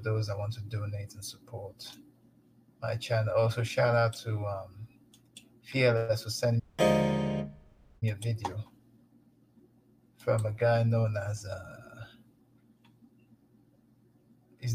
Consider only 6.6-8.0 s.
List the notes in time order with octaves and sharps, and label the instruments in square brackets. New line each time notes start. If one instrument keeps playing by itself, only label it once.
[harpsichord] D#2 D3 F3 G#3 D#4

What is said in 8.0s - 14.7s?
me a video from a guy known as uh, his